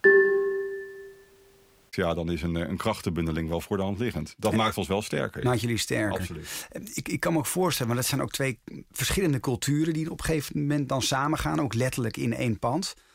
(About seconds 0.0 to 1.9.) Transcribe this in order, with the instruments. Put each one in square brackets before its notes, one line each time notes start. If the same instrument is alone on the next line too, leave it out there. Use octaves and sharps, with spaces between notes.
[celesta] G4 A6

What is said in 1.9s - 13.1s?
Ja, dan is een, eh, een krachtenbundeling wel voor de hand liggend. Dat maakt ons wel sterker. Maakt jullie sterker. Absoluut. Ik, ik kan me ook voorstellen, maar dat zijn ook twee verschillende culturen die op een gegeven moment dan samengaan, ook letterlijk in één pand.